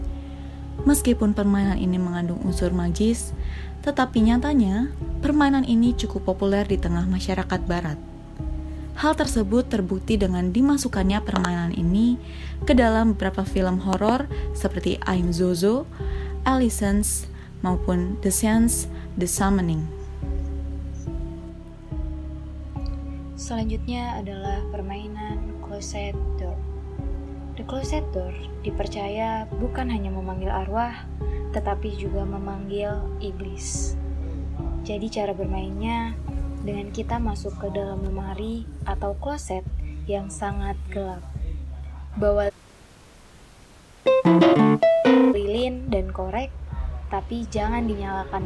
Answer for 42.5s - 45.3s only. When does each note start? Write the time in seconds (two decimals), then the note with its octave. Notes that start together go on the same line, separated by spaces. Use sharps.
44.07 C5
44.25 F3 E4
44.41 E4 F4 C#5 D#5
44.56 D3 A3
44.83 E5
45.05 C4 A#4 B4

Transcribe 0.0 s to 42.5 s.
Meskipun permainan ini mengandung unsur magis, tetapi nyatanya permainan ini cukup populer di tengah masyarakat barat. Hal tersebut terbukti dengan dimasukkannya permainan ini ke dalam beberapa film horor seperti I'm Zozo, Allison's, maupun The Sense, The Summoning. Selanjutnya adalah permainan closet door. The closet door dipercaya bukan hanya memanggil arwah, tetapi juga memanggil iblis. Jadi cara bermainnya dengan kita masuk ke dalam lemari atau kloset yang sangat gelap. Bawa